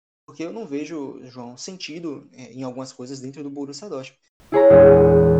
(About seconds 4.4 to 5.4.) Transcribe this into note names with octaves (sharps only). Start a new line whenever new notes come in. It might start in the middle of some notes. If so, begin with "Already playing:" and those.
E4 G#4 C#5 A#5
A#1 E2 G#3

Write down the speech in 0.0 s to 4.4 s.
Porque eu não vejo, João, sentido é, em algumas coisas dentro do Borussia Dortmund.